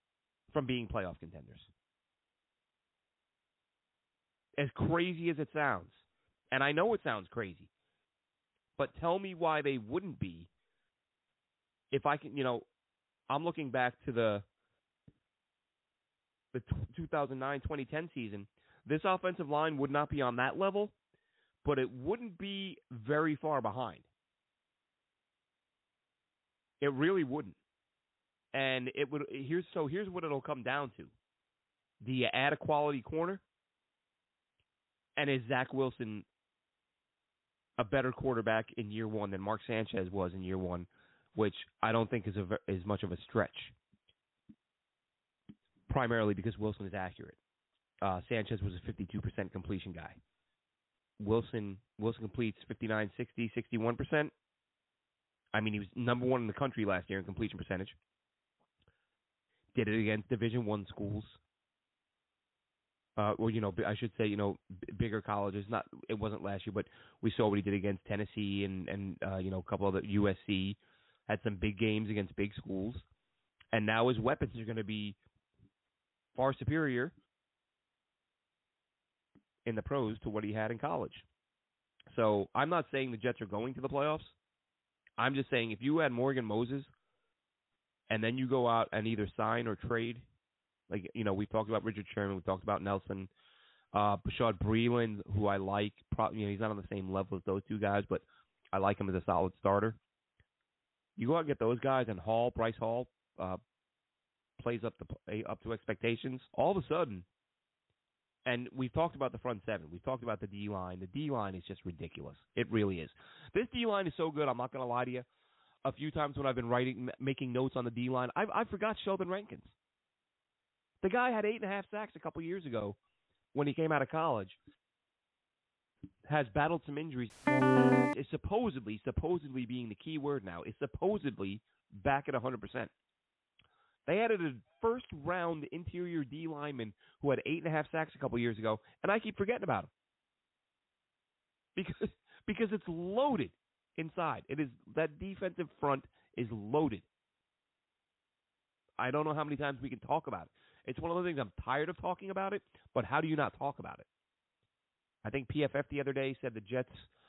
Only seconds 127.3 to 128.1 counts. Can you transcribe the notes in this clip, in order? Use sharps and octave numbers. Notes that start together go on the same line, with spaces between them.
C3 D4
D4
B3
D4